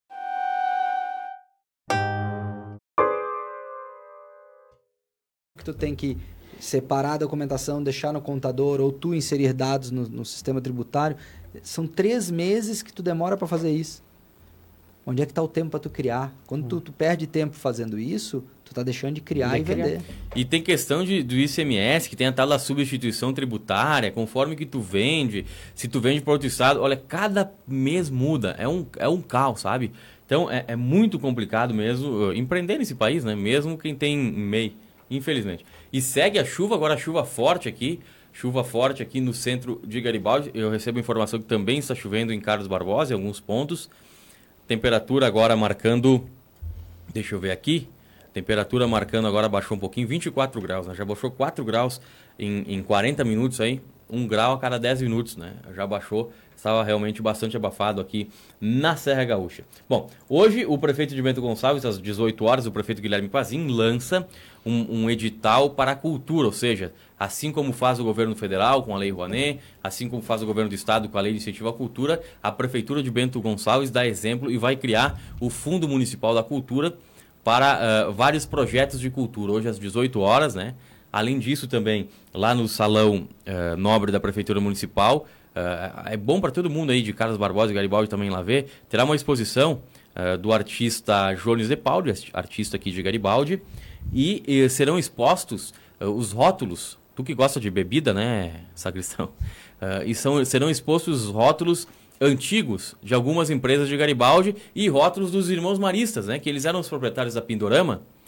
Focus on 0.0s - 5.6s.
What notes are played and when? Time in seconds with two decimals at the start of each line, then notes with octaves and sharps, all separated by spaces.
0.16 F#5 G5
1.90 G#2 G4
2.98 G#4 B4 C5 D5 C6 D6